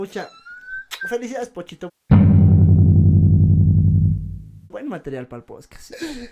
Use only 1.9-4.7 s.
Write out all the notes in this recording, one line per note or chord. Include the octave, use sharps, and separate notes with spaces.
G#1 F#2 G3 G#3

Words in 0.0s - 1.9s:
Mucha. Felicidades, Pochito.